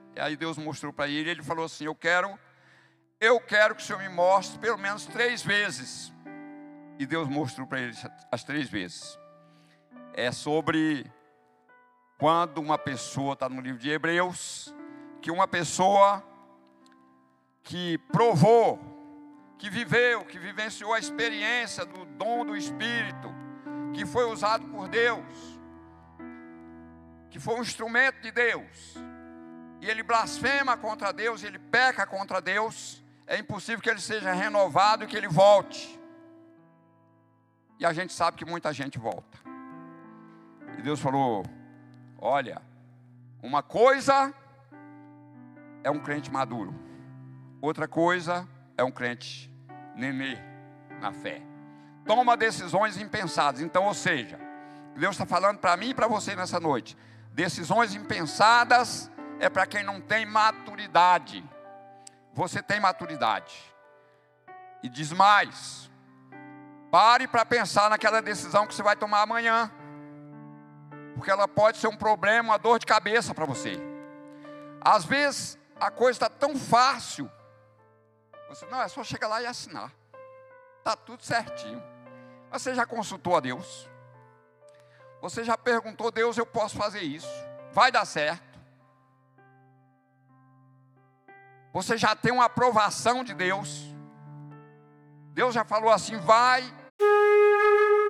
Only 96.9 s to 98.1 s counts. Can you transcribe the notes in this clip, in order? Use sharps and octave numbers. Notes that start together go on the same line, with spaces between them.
G#4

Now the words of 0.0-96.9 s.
E aí Deus mostrou para ele, ele falou assim, eu quero eu quero que o Senhor me mostre pelo menos três vezes. E Deus mostrou para ele as três vezes. É sobre quando uma pessoa, está no livro de Hebreus, que uma pessoa que provou, que viveu, que vivenciou a experiência do dom do Espírito, que foi usado por Deus, que foi um instrumento de Deus, e ele blasfema contra Deus, ele peca contra Deus, é impossível que ele seja renovado e que ele volte. E a gente sabe que muita gente volta. E Deus falou: Olha, uma coisa é um crente maduro, outra coisa é um crente nenê na fé. Toma decisões impensadas. Então, ou seja, Deus está falando para mim e para você nessa noite: decisões impensadas é para quem não tem maturidade você tem maturidade. E diz mais: pare para pensar naquela decisão que você vai tomar amanhã, porque ela pode ser um problema, uma dor de cabeça para você. Às vezes a coisa está tão fácil, você não é só chegar lá e assinar, está tudo certinho. Você já consultou a Deus? Você já perguntou, Deus, eu posso fazer isso? Vai dar certo? Você já tem uma aprovação de Deus. Deus já falou assim: vai